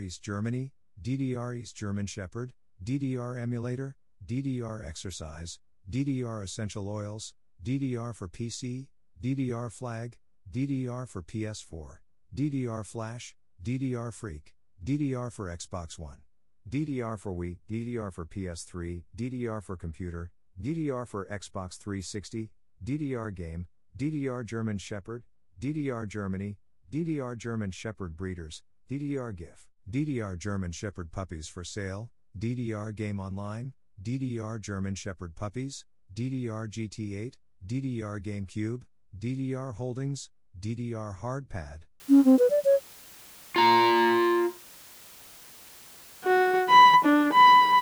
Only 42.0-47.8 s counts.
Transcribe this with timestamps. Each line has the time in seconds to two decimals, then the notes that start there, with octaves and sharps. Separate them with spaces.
42.09 C#4
42.25 C4
42.39 B4
42.50 D5
42.65 C#5
43.56 F4 A#5
46.24 F#4
46.69 B5
47.05 D4
47.33 B5